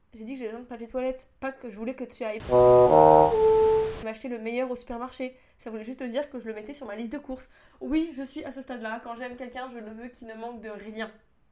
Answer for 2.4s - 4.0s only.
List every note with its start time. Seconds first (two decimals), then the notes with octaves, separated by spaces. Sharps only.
2.51 B2
2.88 D#2
3.32 A4